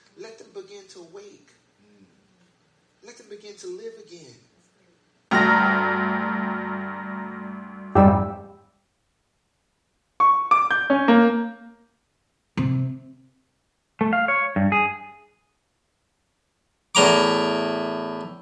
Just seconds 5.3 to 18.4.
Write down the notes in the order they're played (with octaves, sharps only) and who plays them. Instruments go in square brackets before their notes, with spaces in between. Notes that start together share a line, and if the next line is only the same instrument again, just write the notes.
[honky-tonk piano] D2 G2 G4 [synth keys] A#5 F6 A#6
[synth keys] F2 G#2 E6 [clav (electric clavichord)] G3 G4
[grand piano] C#6
D6
G6
C#4
A#3
[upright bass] C3
[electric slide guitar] A3
F5
C#5
G2
G#4
[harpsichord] E2 A2 A#5 D6